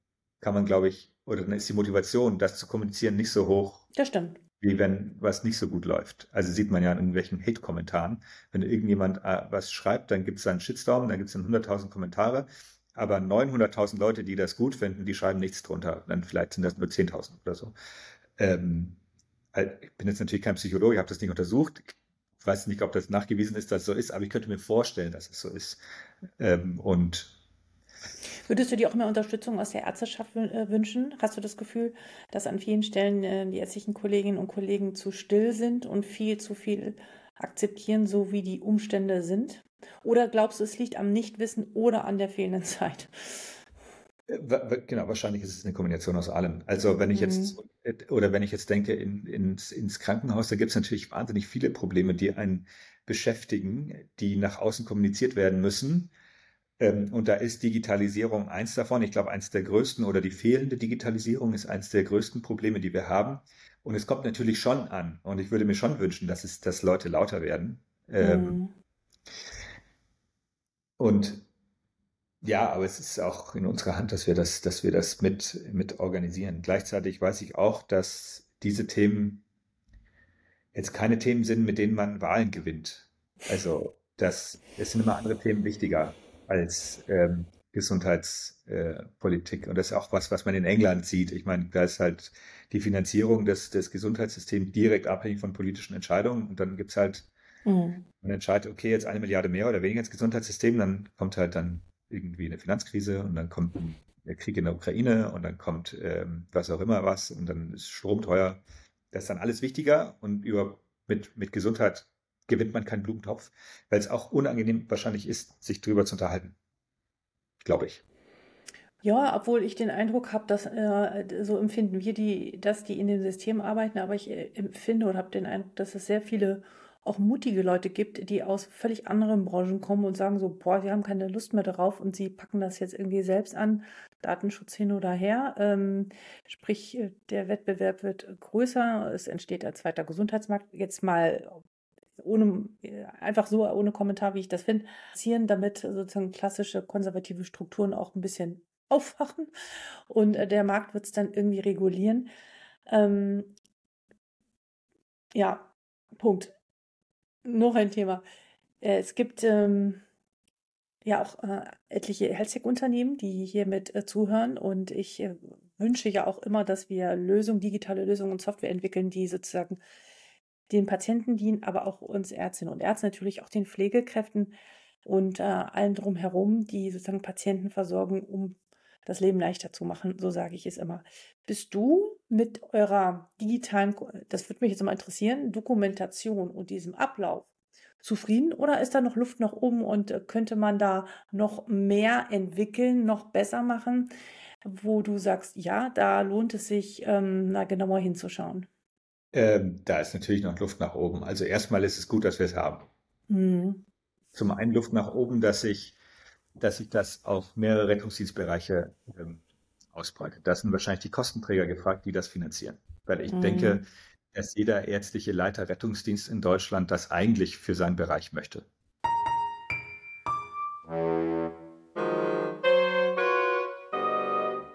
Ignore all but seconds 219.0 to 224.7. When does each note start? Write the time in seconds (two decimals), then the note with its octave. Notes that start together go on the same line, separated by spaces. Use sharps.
219.04 A#5
219.26 A#5
219.70 D7
220.26 D6
220.85 E2
221.97 D#3 F3 F#3 G#3
222.64 F#3 C5
223.18 F4 F#4 B4 C#5
223.93 D2 G3 B3 D#5